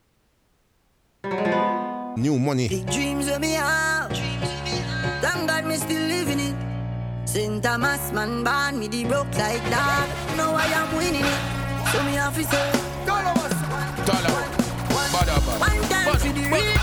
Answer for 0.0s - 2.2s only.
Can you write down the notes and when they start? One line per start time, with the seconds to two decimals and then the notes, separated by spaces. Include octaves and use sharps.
1.24 G3
1.31 F#3
1.38 G#3
1.45 F3
1.52 B3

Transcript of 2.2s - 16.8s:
New Money. Big dreams of me have. Thank God me still living it. St. Thomas man born me the broke like that. Now I am winning it. So me have to say. Dollar. Bada bada. One time for the real